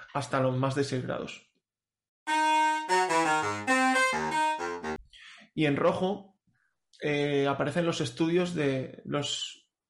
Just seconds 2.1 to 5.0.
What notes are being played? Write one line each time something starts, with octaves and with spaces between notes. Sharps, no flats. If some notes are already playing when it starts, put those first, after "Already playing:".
D#4
F#3
E3
D#3
G#2
C4
C5
D#2
D#4
F2
D#2